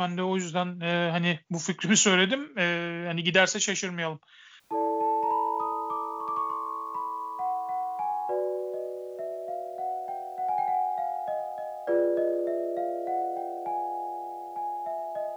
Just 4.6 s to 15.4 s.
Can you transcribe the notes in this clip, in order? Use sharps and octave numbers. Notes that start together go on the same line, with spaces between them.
E4 A4 D5 A5
A5
A#5
B5
D#6
D6
C#6
D6
C#6
C6
B5
F#5
F#5
G#5
F#4 B4 D5
D#5
E5
F5
F#5
G5
F#5
G#5
G5
F#5
F5
D#5
D#5
F4 G#4 B4 D5
D#5
E5
F5
F#5
G5
G#5
G#5
E5
D#5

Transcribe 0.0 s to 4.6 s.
ben de o yüzden e, hani bu fikrimi söyledim. E, hani giderse şaşırmayalım.